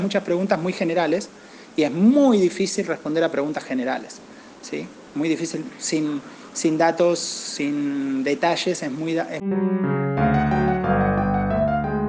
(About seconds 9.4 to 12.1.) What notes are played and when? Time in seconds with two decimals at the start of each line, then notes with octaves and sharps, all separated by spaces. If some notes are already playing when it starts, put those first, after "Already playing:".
Already playing: G3
9.51 F#3
9.84 C#3
10.17 D2 F5
10.34 F#5
10.51 F#3 G5
10.68 F#5
10.84 G1 F5
11.01 F#5
11.17 G1 G5
11.34 F#5
11.50 D2 E5
11.68 F5
11.84 G#3 G5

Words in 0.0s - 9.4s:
muchas preguntas muy generales y es muy difícil responder a preguntas generales. ¿sí? Muy difícil, sin, sin datos, sin detalles, es muy, es